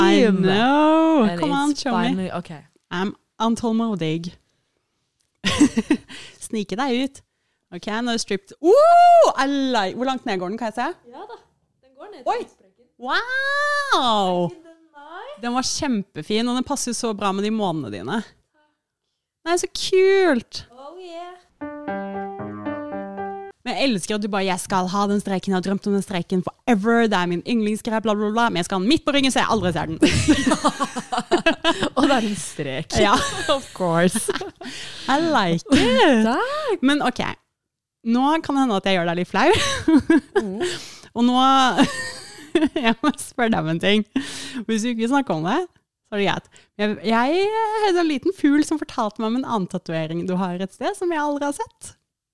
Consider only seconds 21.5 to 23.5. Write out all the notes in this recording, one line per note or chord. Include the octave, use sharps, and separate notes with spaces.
D4
G3
G4
G#2
D4
G3
G4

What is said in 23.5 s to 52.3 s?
Men jeg elsker at du bare 'jeg skal ha den streken', jeg har drømt om den streken forever', det er min yndlingsgreie, bla, bla, bla. Men jeg skal ha den midt på ryggen, så jeg aldri ser den. Og det er en strek. ja, Of course. I like it. Takk. Men ok, nå kan det hende at jeg gjør deg litt flau. og nå Jeg må spørre deg om en ting. Hvis vi ikke snakker om det, så er det greit. Jeg, jeg hadde en liten fugl som fortalte meg om en annen tatovering du har et sted, som jeg aldri har sett.